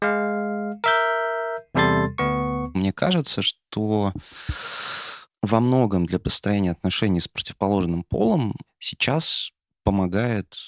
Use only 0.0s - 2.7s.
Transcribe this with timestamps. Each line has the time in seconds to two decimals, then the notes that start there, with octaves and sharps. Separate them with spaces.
0.02 G#3 F5
0.84 A#4 E5 G6
1.75 E2 C3 G3 A4 C6 A6
2.18 D2 B3 C#6